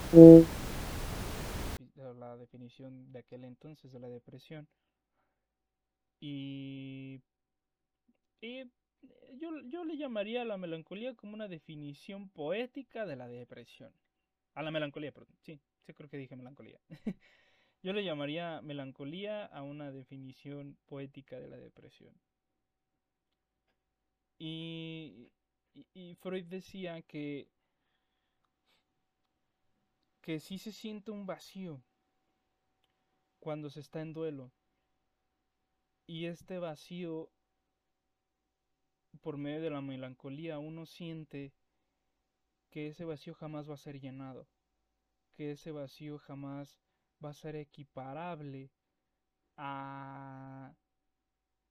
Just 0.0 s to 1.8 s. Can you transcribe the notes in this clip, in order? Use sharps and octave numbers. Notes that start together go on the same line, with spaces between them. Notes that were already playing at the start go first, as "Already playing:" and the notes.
E3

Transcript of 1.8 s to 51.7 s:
la definición de aquel entonces de la depresión. Y, y yo, yo, le llamaría a la melancolía como una definición poética de la depresión. A la melancolía, perdón. Sí, sí creo que dije melancolía. yo le llamaría melancolía a una definición poética de la depresión. Y, y Freud decía que que sí se siente un vacío cuando se está en duelo. Y este vacío, por medio de la melancolía, uno siente que ese vacío jamás va a ser llenado, que ese vacío jamás va a ser equiparable a